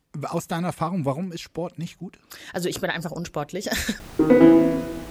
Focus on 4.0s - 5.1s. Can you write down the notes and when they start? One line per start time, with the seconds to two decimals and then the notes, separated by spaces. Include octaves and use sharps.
4.19 D#3
4.30 B3
4.41 E3